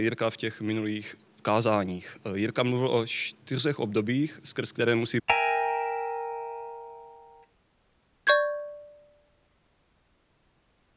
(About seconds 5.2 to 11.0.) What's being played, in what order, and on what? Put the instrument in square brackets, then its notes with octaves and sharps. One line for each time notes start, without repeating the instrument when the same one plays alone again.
[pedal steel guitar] A#4 E5 G5 G#5 A#5
[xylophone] D5 C#6 G6 G#6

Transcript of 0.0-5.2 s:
Jirka v těch minulých kázáních. Eh, Jirka mluvil o čtyřech obdobích, skrz které musí